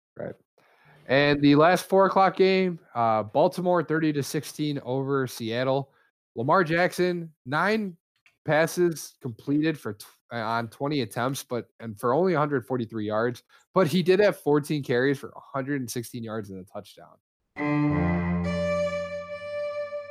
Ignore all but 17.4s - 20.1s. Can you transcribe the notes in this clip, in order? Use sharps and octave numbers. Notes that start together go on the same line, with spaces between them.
D3
F2
D5
D5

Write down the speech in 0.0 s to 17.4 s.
Right. And the last four o'clock game, uh, Baltimore 30 to 16 over Seattle. Lamar Jackson, nine passes completed for tw- uh, on 20 attempts, but and for only 143 yards. But he did have 14 carries for 116 yards and a touchdown.